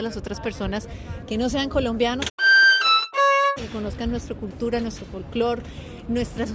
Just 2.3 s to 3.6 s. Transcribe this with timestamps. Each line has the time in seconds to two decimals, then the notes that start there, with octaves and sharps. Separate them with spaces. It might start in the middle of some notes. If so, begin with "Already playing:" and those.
2.41 G6
2.83 E6
3.15 C#5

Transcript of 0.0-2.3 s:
las otras personas que no sean colombianos,